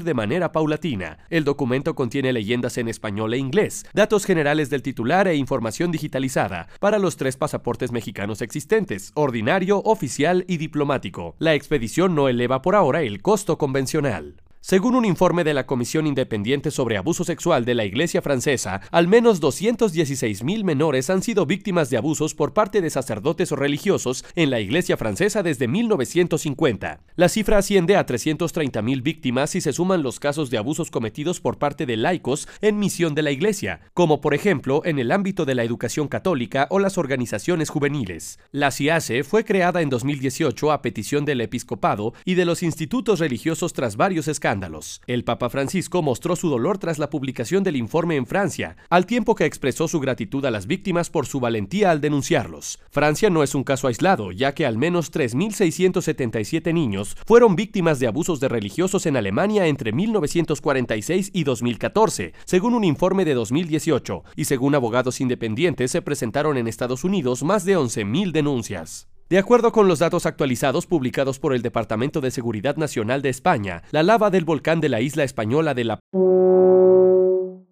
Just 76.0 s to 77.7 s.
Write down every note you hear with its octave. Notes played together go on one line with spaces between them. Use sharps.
F#3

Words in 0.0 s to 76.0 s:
de manera paulatina. El documento contiene leyendas en español e inglés, datos generales del titular e información digitalizada para los tres pasaportes mexicanos existentes, ordinario, oficial y diplomático. La expedición no eleva por ahora el costo convencional. Según un informe de la Comisión Independiente sobre Abuso Sexual de la Iglesia Francesa, al menos 216 mil menores han sido víctimas de abusos por parte de sacerdotes o religiosos en la Iglesia Francesa desde 1950. La cifra asciende a 330 mil víctimas si se suman los casos de abusos cometidos por parte de laicos en misión de la Iglesia, como por ejemplo en el ámbito de la educación católica o las organizaciones juveniles. La CIACE fue creada en 2018 a petición del episcopado y de los institutos religiosos tras varios escándalos el Papa Francisco mostró su dolor tras la publicación del informe en Francia, al tiempo que expresó su gratitud a las víctimas por su valentía al denunciarlos. Francia no es un caso aislado, ya que al menos 3.677 niños fueron víctimas de abusos de religiosos en Alemania entre 1946 y 2014, según un informe de 2018, y según abogados independientes se presentaron en Estados Unidos más de 11.000 denuncias. De acuerdo con los datos actualizados publicados por el Departamento de Seguridad Nacional de España, la lava del volcán de la isla española de La